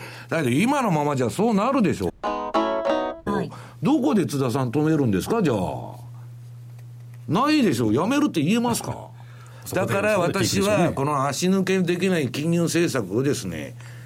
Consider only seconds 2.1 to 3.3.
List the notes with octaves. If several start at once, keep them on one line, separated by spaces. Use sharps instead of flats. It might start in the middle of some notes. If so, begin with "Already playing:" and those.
G#3 B3 D#4
F#3 A3 C#4 E4
F#3 B3 D#4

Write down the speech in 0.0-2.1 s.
だけど今のままじゃそうなるでしょう。